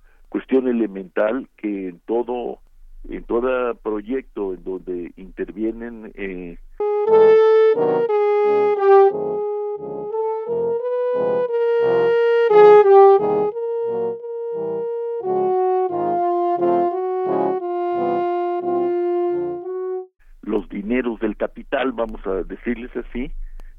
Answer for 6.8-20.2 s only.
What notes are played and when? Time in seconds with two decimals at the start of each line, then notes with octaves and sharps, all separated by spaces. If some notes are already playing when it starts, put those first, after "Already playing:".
Already playing: G#4
7.06 A2 E3 G#3 A4
7.74 C3 D#3 F#3 B3 D4 A#4
8.09 G#4
8.43 B2 G#3 C#4
8.76 G4
9.09 F#2 D#3 F#3 A3 C4 G#4
9.78 D#2 D3 F3 G#3 C#4 G#4
10.11 A4
10.46 F2 C3 F3 A3 A#4
10.80 B4
11.14 D2 C3 F3 G#3 C4
11.48 A#4
11.81 C2 C3 F3
12.50 D#2 D3 F3 G#4
12.84 G4
13.18 E2 C3 D#3 G3 A#3 G#4
13.52 A#4
13.86 A#2 F#3 A#3
14.20 A#4
14.54 A2 E3 G3
15.22 C#2 C#3 F3 G#3 F#4
15.89 G#2 D#3 G#3 C4 D#4 F4
16.57 C#3 F3 A3 C4 F4
16.91 F#4
17.25 C#3 F3 G#3 C#4 E4
17.59 F4
17.93 E2 C3 E3 G3 B3
18.61 B2 G3 C4 E4 F4
19.29 F2 D3 F3
19.63 F#4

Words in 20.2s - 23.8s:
los dineros del capital, vamos a decirles así,